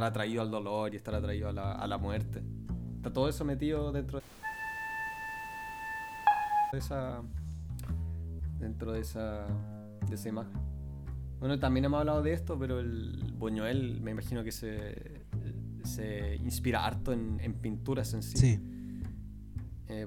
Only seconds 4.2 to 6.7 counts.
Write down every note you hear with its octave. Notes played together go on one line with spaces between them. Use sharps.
A5
G#5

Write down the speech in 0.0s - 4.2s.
atraído al dolor y estar atraído a la, a la muerte. Está todo eso metido dentro